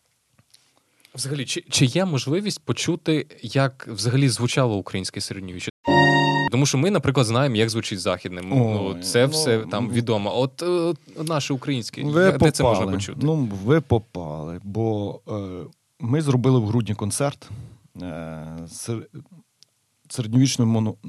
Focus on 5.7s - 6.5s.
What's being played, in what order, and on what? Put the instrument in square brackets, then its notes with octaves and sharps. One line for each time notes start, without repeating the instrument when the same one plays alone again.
[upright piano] D3 G3 C#4 F4 [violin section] A#5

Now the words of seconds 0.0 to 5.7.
Взагалі, чи чи є можливість почути, як взагалі звучало українське середньовіччя?